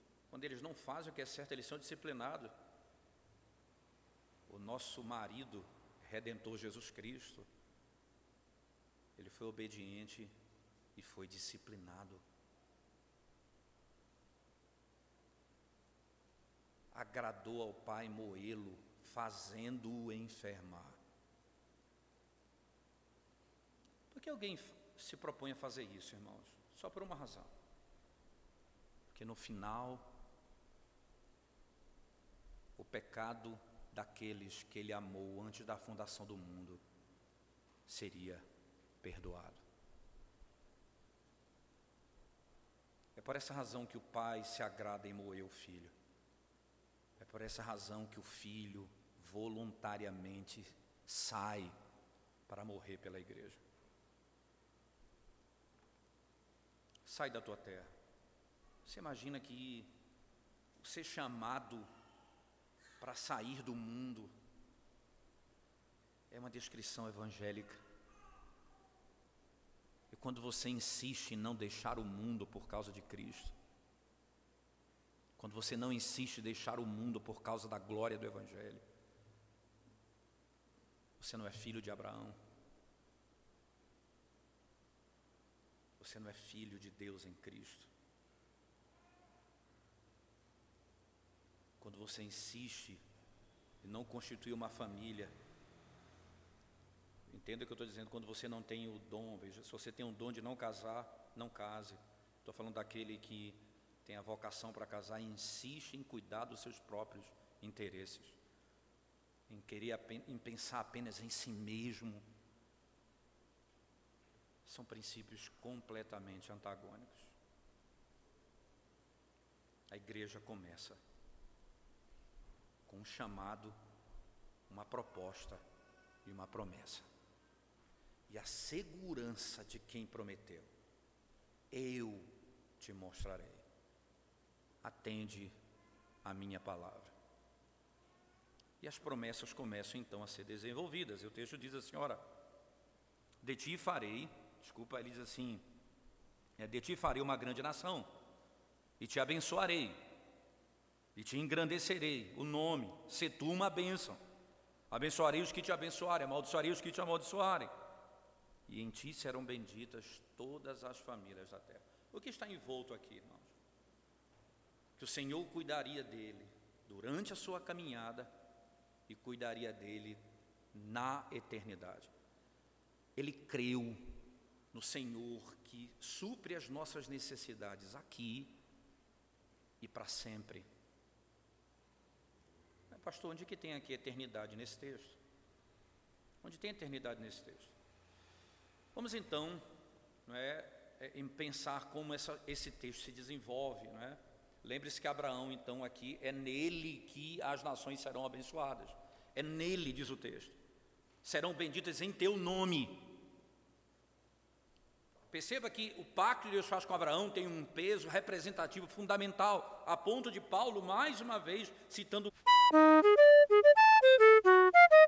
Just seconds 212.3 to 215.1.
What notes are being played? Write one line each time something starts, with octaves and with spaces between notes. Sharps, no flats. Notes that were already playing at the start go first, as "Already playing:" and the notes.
B5
D#4
G#4
D5
G#4
D5
A5
C5
A4
F#4
F5
D#5